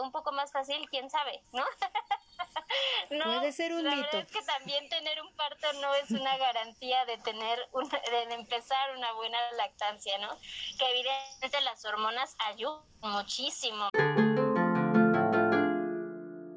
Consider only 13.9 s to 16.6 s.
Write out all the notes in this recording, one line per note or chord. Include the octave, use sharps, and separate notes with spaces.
D3 G#4 A4
A3 G#4
C4
F3 A4
D3
A3 F4
A2 E4
A3 F4
D4 G#4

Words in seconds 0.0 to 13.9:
un poco más fácil, quién sabe, ¿no? no puede ser un la mito. Verdad es que también tener un parto no es una garantía de tener, de empezar una buena lactancia, ¿no? Que evidentemente las hormonas ayudan muchísimo